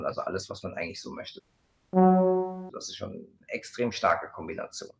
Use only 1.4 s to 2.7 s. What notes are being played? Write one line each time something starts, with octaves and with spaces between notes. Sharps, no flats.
F#3